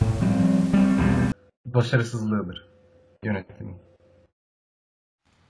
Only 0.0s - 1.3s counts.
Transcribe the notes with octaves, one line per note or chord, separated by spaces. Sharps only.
A2
F3 G3 C4
G3 C4
B1 E2 G3